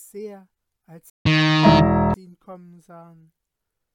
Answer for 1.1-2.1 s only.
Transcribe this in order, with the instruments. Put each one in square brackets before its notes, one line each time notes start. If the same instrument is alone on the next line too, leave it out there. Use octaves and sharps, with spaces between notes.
[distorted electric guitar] D#3
[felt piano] E1 E4 A#5